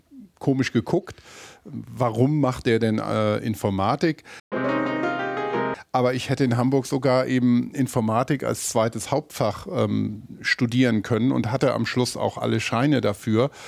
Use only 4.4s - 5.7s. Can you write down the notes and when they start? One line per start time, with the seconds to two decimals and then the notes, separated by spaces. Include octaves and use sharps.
4.52 C3 F3 G#3 C4
4.64 C#4
4.69 D#4
4.86 D#4
5.03 F4
5.19 G4
5.37 G#4
5.53 C3 F3 G#3 A#4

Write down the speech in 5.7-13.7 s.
Aber ich hätte in Hamburg sogar eben Informatik als zweites Hauptfach ähm, studieren können und hatte am Schluss auch alle Scheine dafür